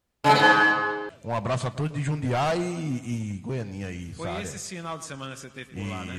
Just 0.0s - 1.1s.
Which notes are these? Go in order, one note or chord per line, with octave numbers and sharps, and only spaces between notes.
C#3
G#3
B3
G#2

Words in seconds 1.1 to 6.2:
Um abraço a todos de Jundiá e, e Goianinha aí. Foi esse final de semana que você teve por lá, E né?